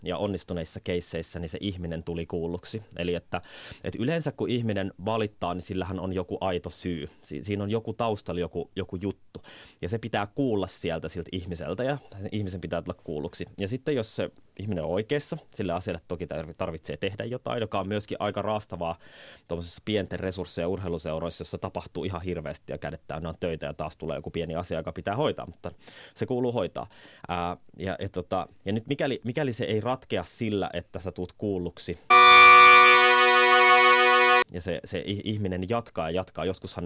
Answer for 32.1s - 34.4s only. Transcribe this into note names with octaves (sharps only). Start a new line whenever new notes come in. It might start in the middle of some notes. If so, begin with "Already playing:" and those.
Already playing: B3 F#4 D6
C#6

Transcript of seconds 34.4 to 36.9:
ja se, se ihminen jatkaa ja jatkaa, joskushan